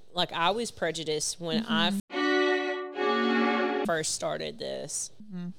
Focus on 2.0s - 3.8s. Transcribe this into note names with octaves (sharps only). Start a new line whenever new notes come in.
D4 F#4 B6
A#3 C#4 D4 F#4 G#4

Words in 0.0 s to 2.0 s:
Like I was prejudiced when I mm-hmm.